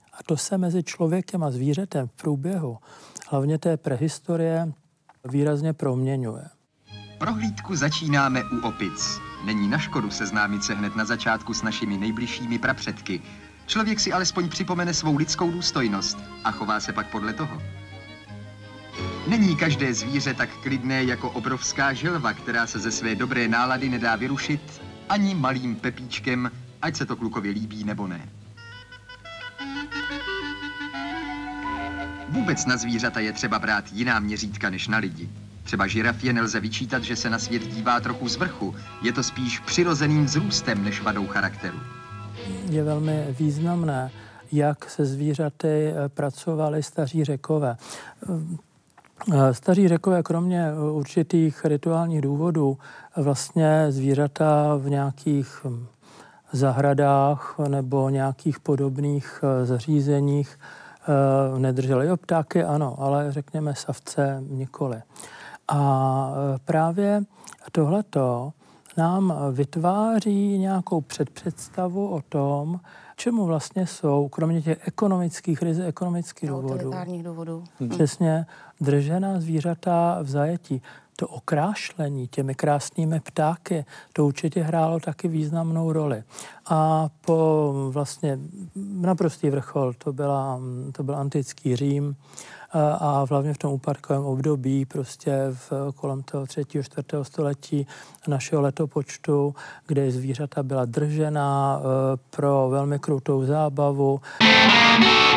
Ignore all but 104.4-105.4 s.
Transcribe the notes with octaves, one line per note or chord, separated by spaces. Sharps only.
A3 C4
G#3 A#3
F#4 A4